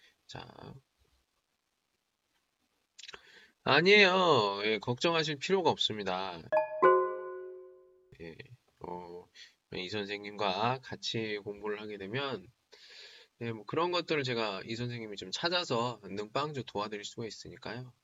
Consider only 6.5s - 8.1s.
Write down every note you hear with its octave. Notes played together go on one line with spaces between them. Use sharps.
D#5 A5
F#4 G#4 C5